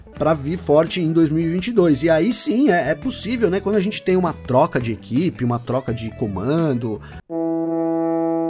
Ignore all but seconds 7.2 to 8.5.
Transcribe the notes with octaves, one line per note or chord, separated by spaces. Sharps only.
E3
E3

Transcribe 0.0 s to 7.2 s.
para vir forte em 2022. E aí sim, é, é, possível, né? Quando a gente tem uma troca de equipe, uma troca de comando,